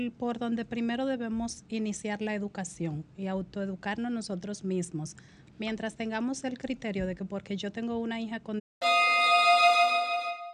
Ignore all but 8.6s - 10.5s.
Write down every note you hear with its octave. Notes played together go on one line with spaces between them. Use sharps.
F5 D#6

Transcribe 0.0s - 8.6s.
por donde primero debemos iniciar la educación y autoeducarnos nosotros mismos. Mientras tengamos el criterio de que porque yo tengo una hija con